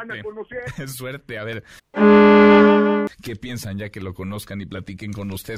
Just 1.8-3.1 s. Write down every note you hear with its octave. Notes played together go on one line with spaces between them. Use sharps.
G#3 D4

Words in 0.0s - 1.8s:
van a conocer. suerte, a ver